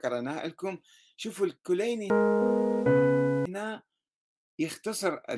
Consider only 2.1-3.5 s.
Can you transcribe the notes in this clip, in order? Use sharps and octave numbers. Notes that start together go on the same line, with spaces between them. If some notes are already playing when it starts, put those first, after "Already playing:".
Already playing: G#3 A#4
B3
C#3 B4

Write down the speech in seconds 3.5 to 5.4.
هنا يختصر